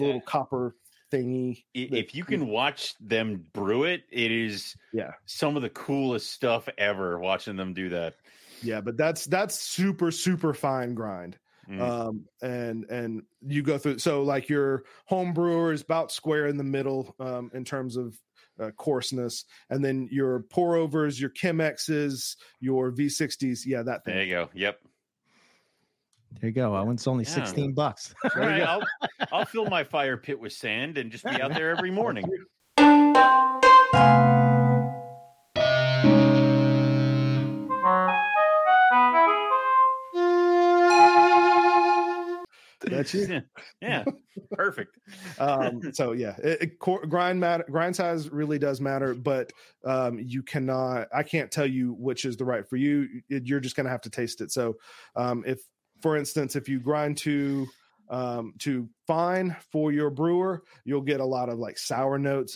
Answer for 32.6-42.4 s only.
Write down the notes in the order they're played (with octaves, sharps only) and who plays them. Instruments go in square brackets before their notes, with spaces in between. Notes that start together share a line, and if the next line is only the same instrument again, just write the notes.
[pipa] D4
C4
C5
[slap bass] C3 A3 [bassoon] B3 [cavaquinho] F5 G#5 C6
[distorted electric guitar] C3 E5 [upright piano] D#5
[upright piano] G#3 C#4 D#4
[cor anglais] C5
F#3
G#5
D#5
F#5
B3
E4
G#4
C5
[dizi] F4
[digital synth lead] G#5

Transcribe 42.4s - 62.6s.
That's it. yeah, perfect. um, so yeah, it, it, grind matter, grind size really does matter, but um, you cannot. I can't tell you which is the right for you. It, you're just going to have to taste it. So, um, if, for instance, if you grind to um, to fine for your brewer, you'll get a lot of like sour notes.